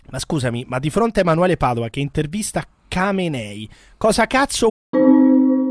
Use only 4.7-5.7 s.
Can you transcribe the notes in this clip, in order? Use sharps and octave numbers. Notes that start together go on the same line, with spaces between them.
C4 D#4 C5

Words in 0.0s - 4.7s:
Ma scusami, ma di fronte a Emanuele Padova che intervista Kamenei, cosa cazzo Eh.